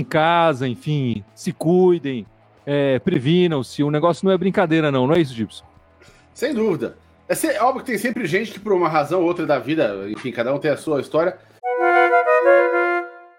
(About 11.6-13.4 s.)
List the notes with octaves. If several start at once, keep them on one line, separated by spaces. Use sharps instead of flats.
B4 F#5
F4 F#5
B4 F#5
B4 F5
B4 D#5
F4 C#5
B4
F4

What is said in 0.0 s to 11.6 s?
casa, enfim, se cuidem, é, previnam-se. O negócio não é brincadeira, não, não é isso, Gibson? Sem dúvida. É, ser, é óbvio que tem sempre gente que, por uma razão ou outra da vida, enfim, cada um tem a sua história.